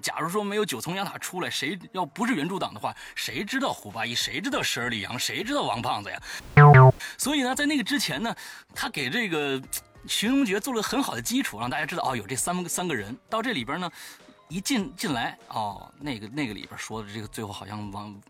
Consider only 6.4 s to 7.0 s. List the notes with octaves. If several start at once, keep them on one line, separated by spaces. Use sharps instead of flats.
D3
C3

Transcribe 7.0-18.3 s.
所以呢，在那个之前呢，他给这个。寻龙诀做了很好的基础，让大家知道哦，有这三个三个人。到这里边呢，一进进来哦，那个那个里边说的这个最后好像王